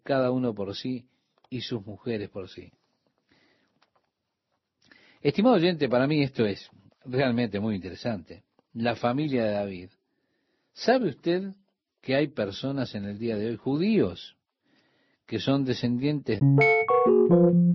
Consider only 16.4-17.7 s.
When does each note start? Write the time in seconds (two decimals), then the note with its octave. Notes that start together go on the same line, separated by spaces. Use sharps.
16.41 C#3 C#4
16.58 A4 F5 C#7
16.88 A#4 B4 F#5 C#6
17.06 A#3 F#4 G#4
17.29 F3 F#3 F4 B4 C5
17.53 F3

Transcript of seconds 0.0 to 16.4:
cada uno por sí y sus mujeres por sí. Estimado oyente, para mí esto es realmente muy interesante. La familia de David. ¿Sabe usted que hay personas en el día de hoy, judíos, que son descendientes